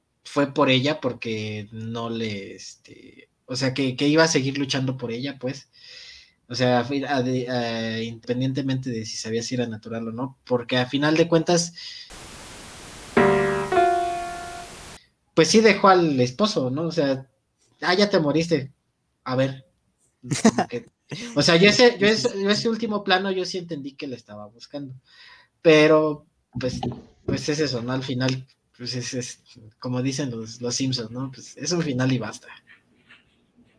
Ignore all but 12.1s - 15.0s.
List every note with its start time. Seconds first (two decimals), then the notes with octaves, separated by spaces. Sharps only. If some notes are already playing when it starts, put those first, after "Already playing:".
13.17 D2 G3 A#3
13.72 F4 F#4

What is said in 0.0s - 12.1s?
fue por ella porque no le, este, o sea, que, iba a seguir luchando por ella, pues. O sea, independientemente de si sabía si era natural o no, porque a final de cuentas,